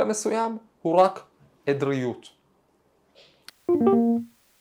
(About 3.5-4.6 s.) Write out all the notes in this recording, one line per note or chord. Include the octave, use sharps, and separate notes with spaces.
F4
D4
A#3
G4
A#3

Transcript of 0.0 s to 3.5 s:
מסוים הוא רק עדריות.